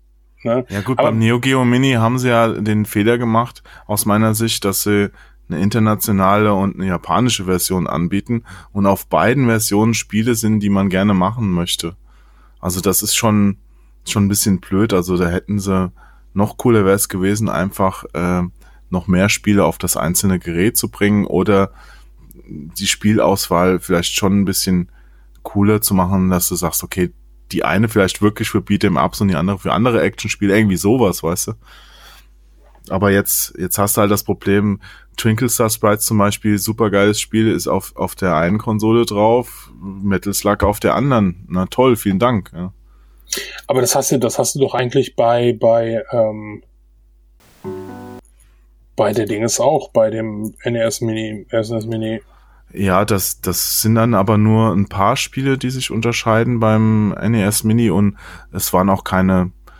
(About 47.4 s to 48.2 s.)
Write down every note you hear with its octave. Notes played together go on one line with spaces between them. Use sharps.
G2 F#4
B3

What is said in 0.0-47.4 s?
Ne? Ja gut, Aber beim Neo Geo Mini haben sie ja den Fehler gemacht, aus meiner Sicht, dass sie eine internationale und eine japanische Version anbieten und auf beiden Versionen Spiele sind, die man gerne machen möchte. Also das ist schon schon ein bisschen blöd. Also da hätten sie noch cooler wäre es gewesen, einfach äh, noch mehr Spiele auf das einzelne Gerät zu bringen oder die Spielauswahl vielleicht schon ein bisschen cooler zu machen, dass du sagst, okay, die eine vielleicht wirklich für Beat'em Ups und die andere für andere Actionspiele, irgendwie sowas, weißt du? Aber jetzt, jetzt hast du halt das Problem, Twinkle Star Sprites zum Beispiel, super geiles Spiel, ist auf, auf der einen Konsole drauf, Metal Slug auf der anderen. Na toll, vielen Dank. Ja. Aber das hast du, das hast du doch eigentlich bei, bei, ähm,